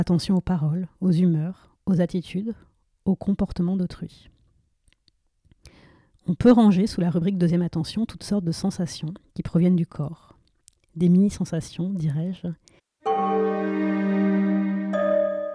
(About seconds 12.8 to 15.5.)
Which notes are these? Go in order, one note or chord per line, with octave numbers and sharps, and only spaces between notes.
G3 D#4 A4 G5 C#6
D5 D#5 D#6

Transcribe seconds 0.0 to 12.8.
attention aux paroles, aux humeurs, aux attitudes, aux comportements d'autrui. On peut ranger sous la rubrique deuxième attention toutes sortes de sensations qui proviennent du corps. Des mini-sensations, dirais-je,